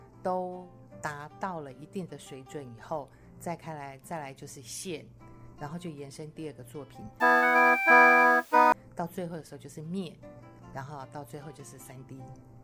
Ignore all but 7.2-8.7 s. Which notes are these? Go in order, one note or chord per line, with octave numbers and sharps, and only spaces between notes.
B3 E4 A5
F#5
G5
B3 E4
B3 D#4 B4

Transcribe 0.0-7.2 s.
都达到了一定的水准以后，再开来再来就是线，然后就延伸第二个作品，